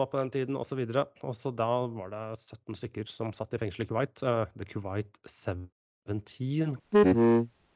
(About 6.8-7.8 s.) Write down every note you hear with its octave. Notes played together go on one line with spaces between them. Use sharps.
G#3
F#2
A#2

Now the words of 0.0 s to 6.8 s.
det var på den tiden osv. Og så da var det 17 stykker som satt i fengsel i Kuwait. Uh, The Kuwait 17